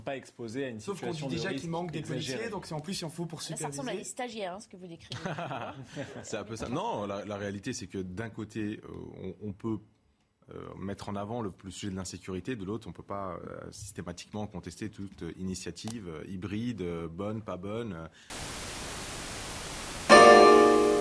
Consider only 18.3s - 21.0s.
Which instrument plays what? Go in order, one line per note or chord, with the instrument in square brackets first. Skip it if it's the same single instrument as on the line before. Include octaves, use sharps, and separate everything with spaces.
[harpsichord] A#3 D#4 G#4 [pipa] F4 F#4 D5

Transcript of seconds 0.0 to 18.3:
pas exposé à une situation Sauf qu'on dit déjà qu'il manque des policiers, donc c'est en plus il en faut pour superviser. ça ressemble à des stagiaires, hein, ce que vous décrivez. c'est un peu ça. Non, la, réalité c'est que d'un côté, euh, on, peut euh, mettre en avant le, sujet de l'insécurité, de l'autre, on ne peut pas euh, systématiquement contester toute initiative euh, hybride, bonne, pas bonne.